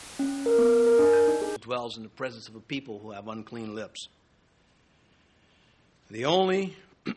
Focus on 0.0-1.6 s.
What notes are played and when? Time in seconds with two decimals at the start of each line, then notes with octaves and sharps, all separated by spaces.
0.19 C#4
0.46 A#4
0.58 B3
0.86 A#4
0.99 D4
1.13 G6
1.28 D#4
1.42 G#4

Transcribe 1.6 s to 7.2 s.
dwells in the presence of a people who have unclean lips. The only,